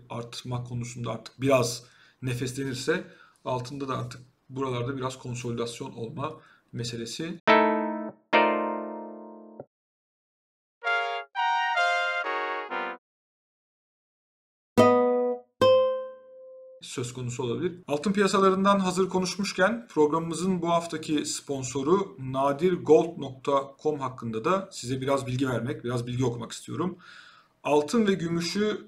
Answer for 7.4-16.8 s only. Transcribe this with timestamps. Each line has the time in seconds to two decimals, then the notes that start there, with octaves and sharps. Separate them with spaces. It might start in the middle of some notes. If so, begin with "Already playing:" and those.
7.48 A3 D#4 E4 A4 A#4
8.33 A3 D#4 F4 A#4 C5 D5
10.83 G#4 A#4 C#5 F5
11.36 F#5 G5 A#5
11.75 C5 D#5 F5
12.23 D#4 F#4 G#4 A#4 C#5
12.68 G3 B3 C4 F4 A#4
14.78 B3 D#5
15.61 C5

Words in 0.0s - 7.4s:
artma konusunda artık biraz nefeslenirse altında da artık buralarda biraz konsolidasyon olma meselesi